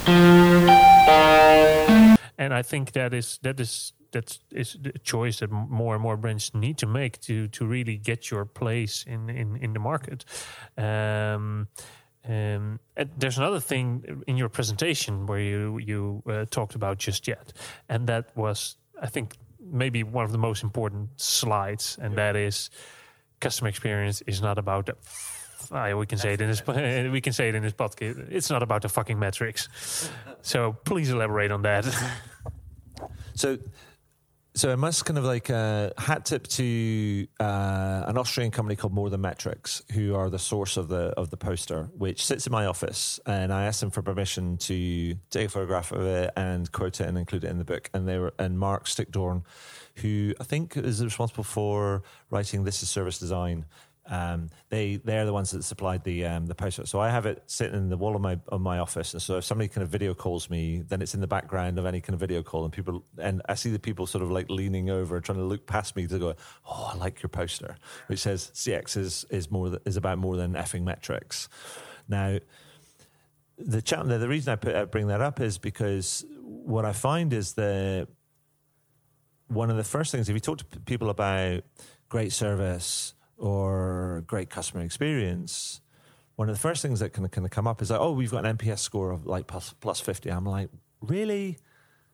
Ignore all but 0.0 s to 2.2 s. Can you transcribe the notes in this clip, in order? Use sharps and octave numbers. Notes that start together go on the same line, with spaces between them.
F3
G5
A#4 D#5
A3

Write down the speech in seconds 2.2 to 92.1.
And I think that is that is that is the choice that more and more brands need to make to to really get your place in in in the market. Um, um, there's another thing in your presentation where you you uh, talked about just yet, and that was I think maybe one of the most important slides, and yeah. that is customer experience is not about the. Uh, we can say it in this. we can say it in this podcast. It's not about the fucking metrics. so please elaborate on that. so so I must kind of like a uh, hat tip to uh, an Austrian company called More Than Metrics, who are the source of the of the poster, which sits in my office. And I asked them for permission to take a photograph of it and quote it and include it in the book. And they were and Marc Stickdorn, who I think is responsible for writing This Is Service Design, um, they they're the ones that supplied the um, the poster. So I have it sitting in the wall of my of my office, and so if somebody kind of video calls me, then it's in the background of any kind of video call, and people and I see the people sort of like leaning over, and trying to look past me to go, oh, I like your poster, which says CX is is more is about more than effing metrics. Now, the chat, the reason I put, I bring that up is because what I find is that one of the first things if you talk to people about great service or great customer experience, one of the first things that can kind of come up is like, oh, we've got an NPS score of like plus, plus 50. I'm like, really?